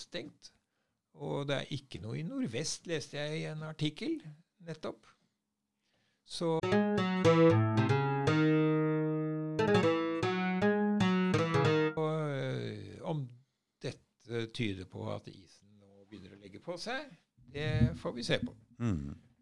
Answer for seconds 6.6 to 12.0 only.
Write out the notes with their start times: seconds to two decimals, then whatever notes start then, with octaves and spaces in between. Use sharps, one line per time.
6.63 F#3
6.72 G#3
6.98 F#3
7.25 E3
7.50 A2
7.77 C3
7.89 C#3
8.27 D#3
9.59 A3
9.67 G#3
9.74 F#3
9.83 E3
10.23 F#3
10.62 G#3
11.00 F#3
11.34 D#3
11.38 E3
11.54 C#3
11.65 D#3